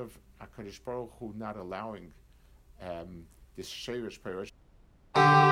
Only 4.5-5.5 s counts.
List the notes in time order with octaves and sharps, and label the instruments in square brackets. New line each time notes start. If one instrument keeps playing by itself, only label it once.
[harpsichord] D3 [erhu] G4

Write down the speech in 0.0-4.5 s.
of Hakadosh Baruch Hu not allowing um, this sheirish perish